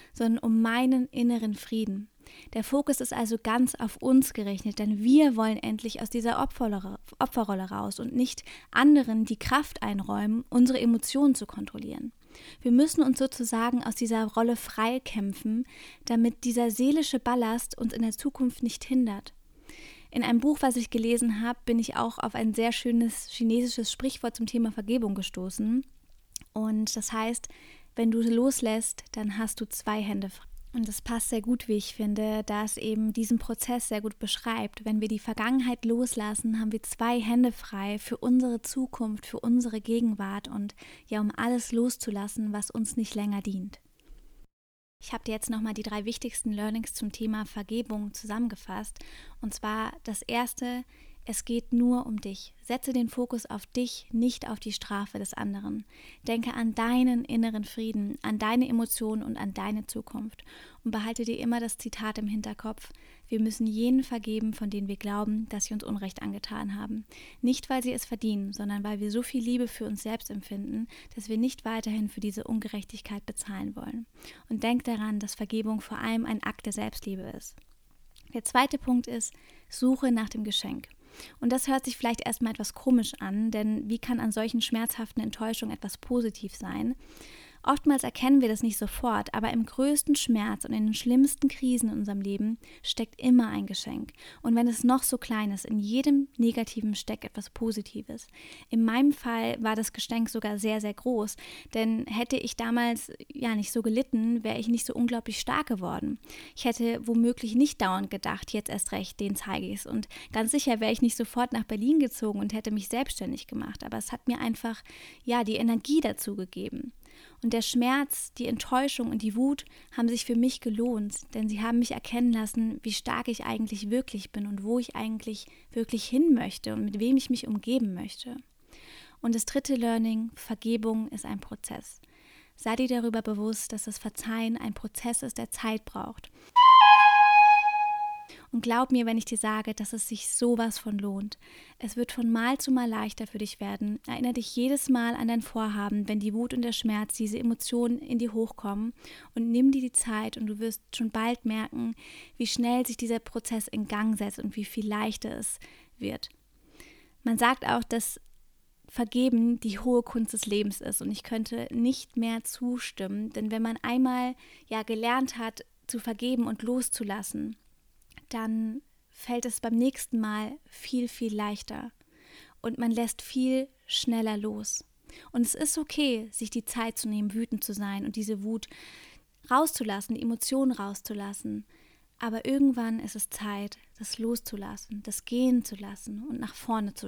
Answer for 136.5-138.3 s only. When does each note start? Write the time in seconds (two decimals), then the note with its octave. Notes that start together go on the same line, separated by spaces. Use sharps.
136.56 B5
136.62 C6
136.81 G#5
136.99 G#5